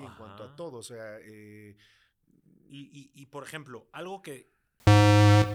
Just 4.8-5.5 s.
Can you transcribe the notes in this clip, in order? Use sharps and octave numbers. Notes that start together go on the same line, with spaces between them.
G#2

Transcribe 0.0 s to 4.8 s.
en cuanto a todo. O sea, eh, Y, y- y, por ejemplo, algo que,